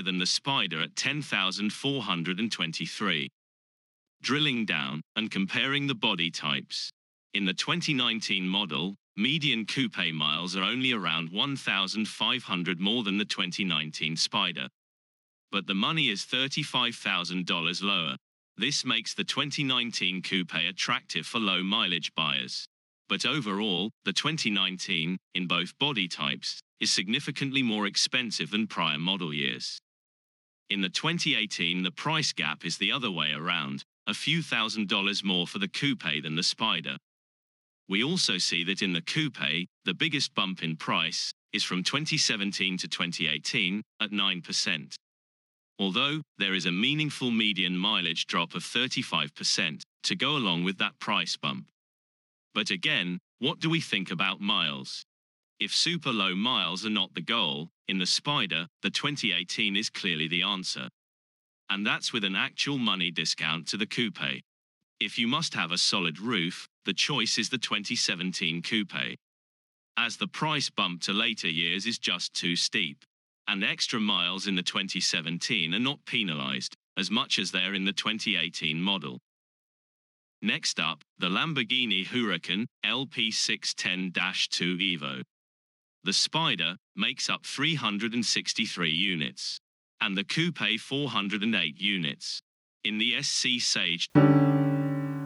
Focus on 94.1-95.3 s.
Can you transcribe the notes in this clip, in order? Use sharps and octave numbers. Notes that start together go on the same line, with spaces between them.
D3 G3 C#4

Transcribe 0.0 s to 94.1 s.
than the Spider at 10,423. Drilling down and comparing the body types. In the 2019 model, median coupe miles are only around 1,500 more than the 2019 Spider. But the money is $35,000 lower. This makes the 2019 coupe attractive for low mileage buyers. But overall, the 2019, in both body types, is significantly more expensive than prior model years. In the 2018, the price gap is the other way around, a few thousand dollars more for the coupe than the Spider. We also see that in the coupe, the biggest bump in price is from 2017 to 2018 at 9%. Although, there is a meaningful median mileage drop of 35% to go along with that price bump. But again, what do we think about miles? If super low miles are not the goal, in the Spider, the 2018 is clearly the answer. And that's with an actual money discount to the coupe. If you must have a solid roof, the choice is the 2017 coupe. As the price bump to later years is just too steep, and extra miles in the 2017 are not penalized as much as they're in the 2018 model. Next up, the Lamborghini Huracan LP610-2 Evo. The Spider makes up 363 units, and the Coupe 408 units. In the SC Sage